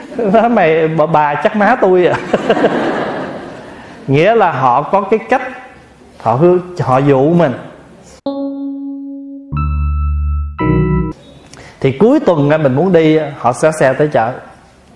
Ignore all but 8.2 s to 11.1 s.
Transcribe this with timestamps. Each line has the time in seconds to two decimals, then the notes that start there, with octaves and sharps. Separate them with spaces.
8.26 C#4
9.52 D2 E6
10.59 B1 D3 D#3 F#3 B5 E6